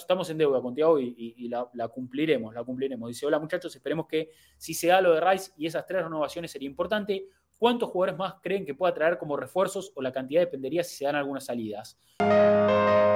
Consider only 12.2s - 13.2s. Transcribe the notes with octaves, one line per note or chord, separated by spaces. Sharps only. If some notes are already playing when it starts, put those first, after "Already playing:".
Already playing: G#2 F3 G#3 F5
D#5
C5
D#5